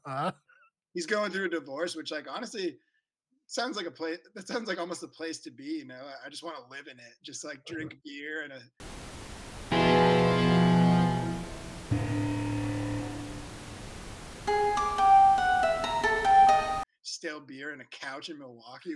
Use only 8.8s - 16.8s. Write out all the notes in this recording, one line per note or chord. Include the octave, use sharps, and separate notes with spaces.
B2 F3 E4 F4 G#4
A2 D4
G#4
D6
G5
F#5
E5
A#5
A4
G5
D#5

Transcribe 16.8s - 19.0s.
stale beer and a couch in Milwaukee.